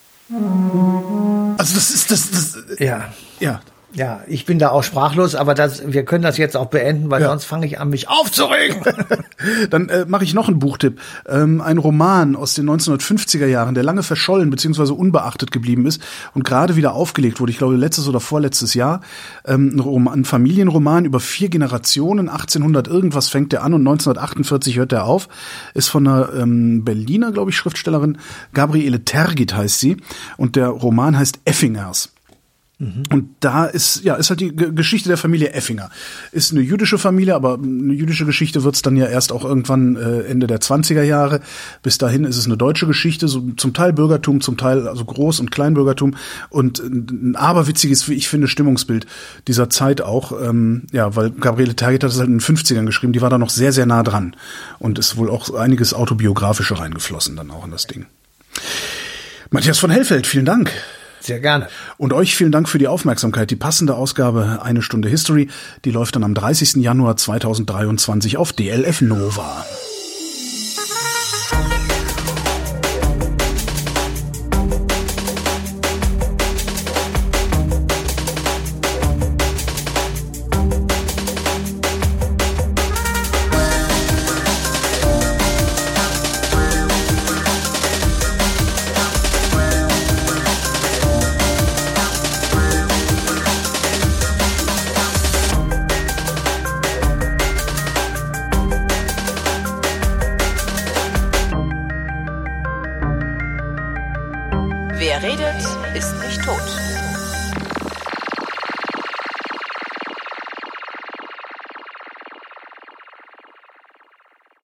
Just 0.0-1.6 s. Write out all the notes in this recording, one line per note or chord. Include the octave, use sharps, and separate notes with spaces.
A#3
G#3
F#3
F3
F#3
G#3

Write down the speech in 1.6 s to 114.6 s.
Also das ist das, das ja. ja. Ja, ich bin da auch sprachlos, aber das, wir können das jetzt auch beenden, weil Ja. sonst fange ich an, mich aufzuregen. Dann äh, mache ich noch einen Buchtipp. Ähm, ein Roman aus den 1950er Jahren, der lange verschollen bzw. unbeachtet geblieben ist und gerade wieder aufgelegt wurde. Ich glaube, letztes oder vorletztes Jahr. Ähm, ein, Roman, ein Familienroman über vier Generationen. 1800 irgendwas fängt der an und 1948 hört er auf. Ist von einer ähm, Berliner, glaube ich, Schriftstellerin. Gabriele Tergit heißt sie. Und der Roman heißt Effingers. Und da ist, ja, ist halt die Geschichte der Familie Effinger. Ist eine jüdische Familie, aber eine jüdische Geschichte wird's dann ja erst auch irgendwann äh, Ende der 20er Jahre. Bis dahin ist es eine deutsche Geschichte, so zum Teil Bürgertum, zum Teil also Groß- und Kleinbürgertum und ein aberwitziges, wie ich finde, Stimmungsbild dieser Zeit auch. Ähm, ja, weil Gabriele Tergit hat es halt in den 50ern geschrieben, die war da noch sehr, sehr nah dran. Und ist wohl auch einiges Autobiografische reingeflossen dann auch in das Ding. Matthias von Hellfeld, vielen Dank. Sehr gerne. Und euch vielen Dank für die Aufmerksamkeit. Die passende Ausgabe Eine Stunde History, die läuft dann am 30. Januar 2023 auf DLF Nova.